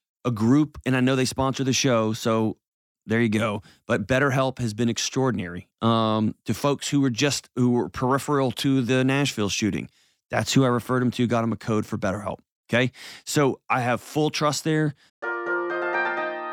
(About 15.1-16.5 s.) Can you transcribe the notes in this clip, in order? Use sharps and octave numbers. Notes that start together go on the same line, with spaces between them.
F4 A#4 D5
F3 A#4 D5
F3 C5 D#5
F5 A5
A#3 G5 A#5
F5 A5
D#4 D#5 G5